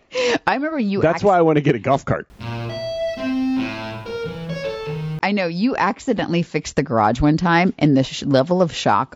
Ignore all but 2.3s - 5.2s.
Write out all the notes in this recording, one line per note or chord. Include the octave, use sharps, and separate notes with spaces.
A#2
E5
C4
A2
A#4
E3
C#5
A4
D#3